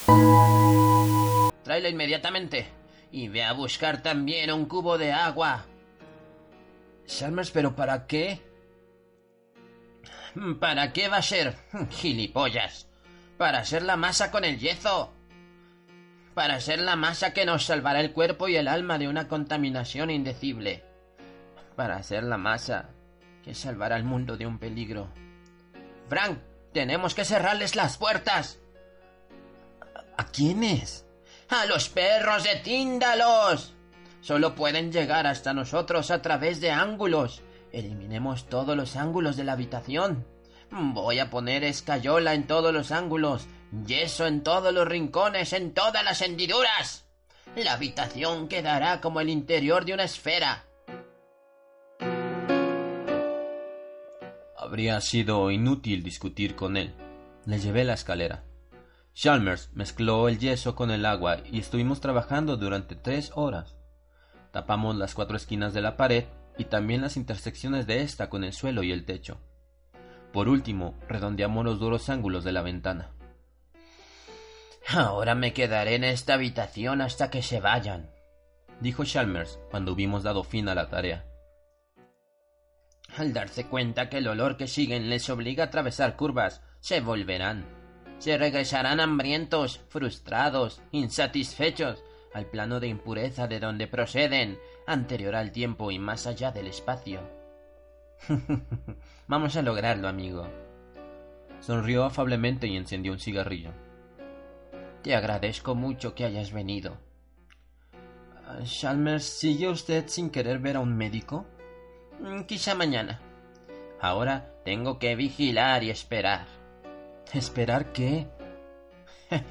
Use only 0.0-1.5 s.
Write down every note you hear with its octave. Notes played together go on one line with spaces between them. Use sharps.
A2 D#4 B4 G#5 B5